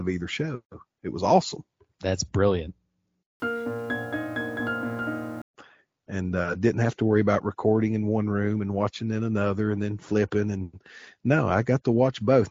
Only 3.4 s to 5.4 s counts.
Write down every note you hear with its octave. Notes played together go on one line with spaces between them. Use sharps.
A#3 F6
A#2
A#2 G#6
D#4 G#6
A#3 G#6
A#2 G#6
F6
A#2
F6
D#4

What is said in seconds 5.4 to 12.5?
And uh, didn't have to worry about recording in one room and watching in another and then flipping. And no, I got to watch both.